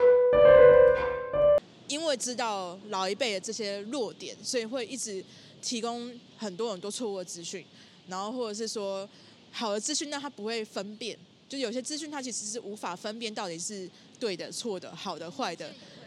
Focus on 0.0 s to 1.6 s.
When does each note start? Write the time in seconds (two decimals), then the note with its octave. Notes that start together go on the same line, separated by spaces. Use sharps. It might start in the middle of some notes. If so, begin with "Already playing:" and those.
Already playing: B4
0.33 D5
0.45 C5
0.57 B4
0.69 C5
1.33 D5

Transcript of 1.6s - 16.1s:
因为知道老一辈的这些弱点，所以会一直提供很多很多错误的资讯，然后或者是说好的资讯，那他不会分辨。就有些资讯，它其实是无法分辨到底是对的、错的、好的、坏的。